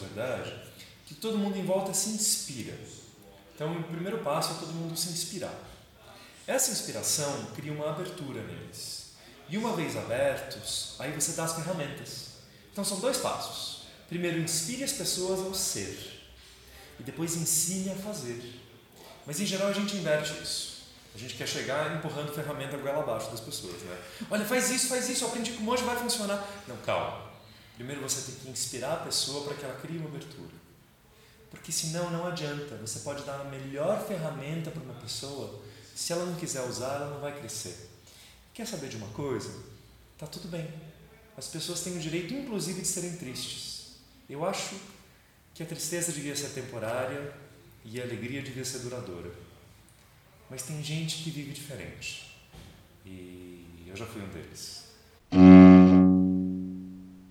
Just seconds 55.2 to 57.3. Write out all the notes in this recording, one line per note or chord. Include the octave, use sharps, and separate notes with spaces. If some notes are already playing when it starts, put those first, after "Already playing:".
F#2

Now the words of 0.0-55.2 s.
verdade que todo mundo em volta se inspira. Então, o primeiro passo é todo mundo se inspirar. Essa inspiração cria uma abertura neles. E uma vez abertos, aí você dá as ferramentas. Então, são dois passos. Primeiro, inspire as pessoas ao ser. E depois, ensine a fazer. Mas, em geral, a gente inverte isso. A gente quer chegar empurrando ferramenta goela abaixo das pessoas, né? Olha, faz isso, faz isso, aprendi que hoje vai funcionar. Não, calma. Primeiro você tem que inspirar a pessoa para que ela crie uma abertura. Porque senão não adianta. Você pode dar a melhor ferramenta para uma pessoa, se ela não quiser usar, ela não vai crescer. Quer saber de uma coisa? Tá tudo bem. As pessoas têm o direito, inclusive, de serem tristes. Eu acho que a tristeza devia ser temporária e a alegria devia ser duradoura. Mas tem gente que vive diferente. E eu já fui um deles.